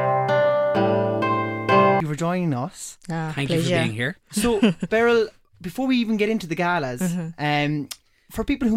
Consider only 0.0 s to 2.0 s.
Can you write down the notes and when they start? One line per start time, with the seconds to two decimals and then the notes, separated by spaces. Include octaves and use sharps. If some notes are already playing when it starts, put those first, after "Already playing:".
Already playing: C3 G3 C4
0.28 D4
0.75 A2 G3
1.22 C5
1.69 C3 G3 C5